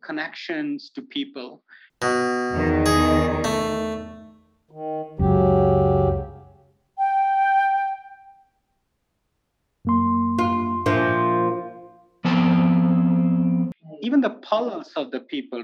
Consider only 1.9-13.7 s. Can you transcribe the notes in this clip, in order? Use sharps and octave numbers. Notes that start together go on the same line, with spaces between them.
B2
E2 D#3
G#4
A3
D#3
C#2 F#2 C#3 F#3 G4
G5
F#2 A#3 C6
F4
A#2 F3 D4 E5
F3 B3 C4 A5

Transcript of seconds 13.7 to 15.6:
Even the pulse of the people